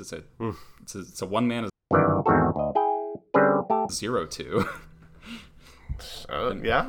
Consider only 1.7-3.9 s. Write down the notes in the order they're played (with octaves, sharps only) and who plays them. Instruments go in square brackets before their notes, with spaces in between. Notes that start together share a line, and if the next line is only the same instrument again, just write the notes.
[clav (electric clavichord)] G1 F#2 D#3 E3 D5
E2 G#2 D#3 C4 F#4 A4
D2 D#5
E4 G#4 G5
D3 G3 C4 C#4 G#4 B4
A3 G4 A5